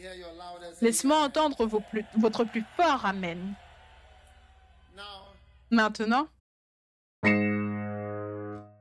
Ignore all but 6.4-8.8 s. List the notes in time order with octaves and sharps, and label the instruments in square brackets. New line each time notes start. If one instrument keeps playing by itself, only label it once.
[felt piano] G#2 G#3 A#6 C7 C#7 E7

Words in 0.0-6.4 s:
hear your loudest. Laisse-moi entendre vos plus- votre plus fort Amen. Maintenant,